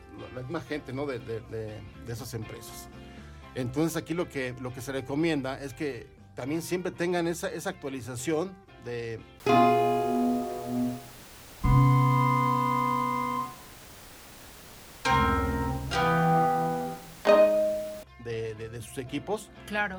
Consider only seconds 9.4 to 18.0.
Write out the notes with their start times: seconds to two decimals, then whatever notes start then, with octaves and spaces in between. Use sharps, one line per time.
9.46 B2 F4 G#4
11.64 C3 B3 C#4 C6
15.05 F1 C#2 A2 C4 A#4
15.91 E3 B3 G4 F5
17.25 G#3 D#4 D#5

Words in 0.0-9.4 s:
la misma gente ¿no? de, de, de, esas empresas. Entonces aquí lo que, lo que se recomienda es que también siempre tengan esa, esa actualización de,